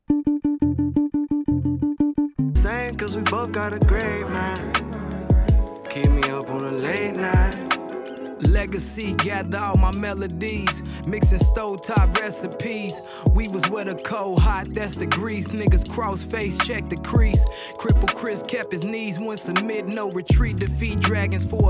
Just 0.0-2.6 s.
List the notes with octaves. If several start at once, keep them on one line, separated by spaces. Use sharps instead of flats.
D4
D4
D4
F2 C3 D4
D4
D4
D4
D4
F2 C3 D4
D4
D4
D4
D4
D3 C4